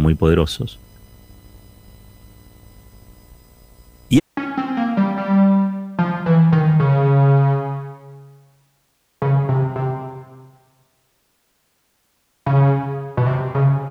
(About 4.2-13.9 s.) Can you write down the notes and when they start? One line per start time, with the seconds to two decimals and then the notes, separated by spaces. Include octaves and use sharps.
4.37 C#4
4.57 C4
4.77 A#3
4.97 G3
5.18 G3
5.99 F3
6.26 E3
6.52 D#3
6.80 C#3
9.22 C#3
9.49 C3
9.76 C3
12.46 C#3
13.17 B2
13.27 C3
13.55 C#3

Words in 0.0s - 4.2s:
muy poderosos. Y